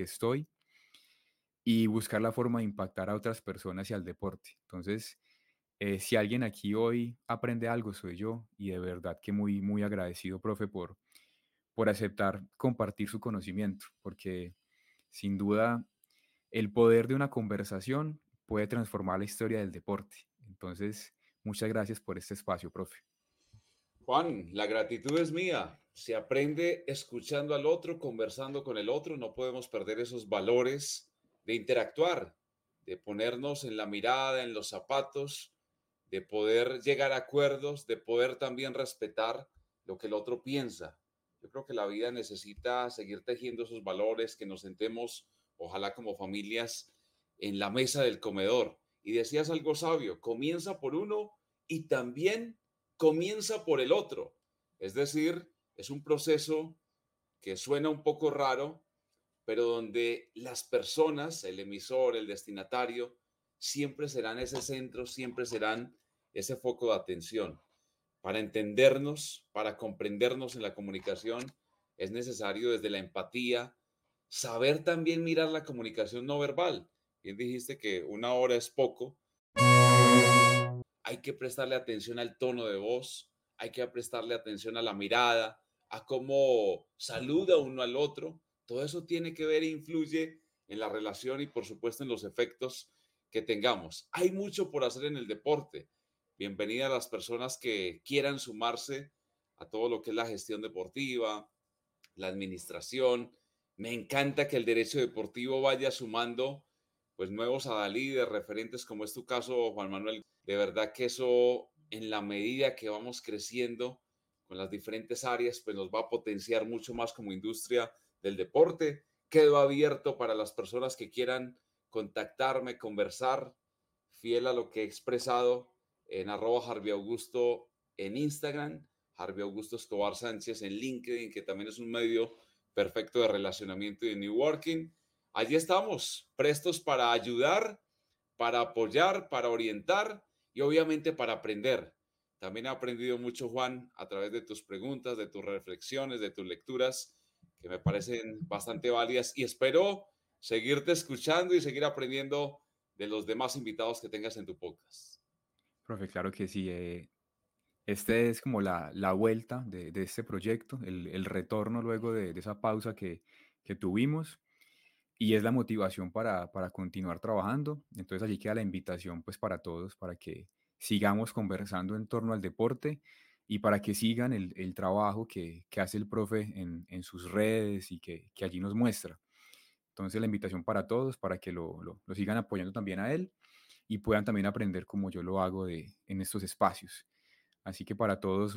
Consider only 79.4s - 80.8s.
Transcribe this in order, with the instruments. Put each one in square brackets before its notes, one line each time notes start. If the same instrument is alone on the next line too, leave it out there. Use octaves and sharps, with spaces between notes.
[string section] B2 [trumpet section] C#5 C#6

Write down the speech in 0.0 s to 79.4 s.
estoy y buscar la forma de impactar a otras personas y al deporte. Entonces, eh, si alguien aquí hoy aprende algo, soy yo y de verdad que muy, muy agradecido, profe, por, por aceptar compartir su conocimiento, porque sin duda el poder de una conversación puede transformar la historia del deporte. Entonces, muchas gracias por este espacio, profe. Juan, la gratitud es mía. Se aprende escuchando al otro, conversando con el otro. No podemos perder esos valores de interactuar, de ponernos en la mirada, en los zapatos, de poder llegar a acuerdos, de poder también respetar lo que el otro piensa. Yo creo que la vida necesita seguir tejiendo esos valores, que nos sentemos, ojalá como familias, en la mesa del comedor. Y decías algo sabio, comienza por uno y también comienza por el otro. Es decir, es un proceso que suena un poco raro, pero donde las personas, el emisor, el destinatario, siempre serán ese centro, siempre serán ese foco de atención. Para entendernos, para comprendernos en la comunicación, es necesario desde la empatía saber también mirar la comunicación no verbal. Bien dijiste que una hora es poco,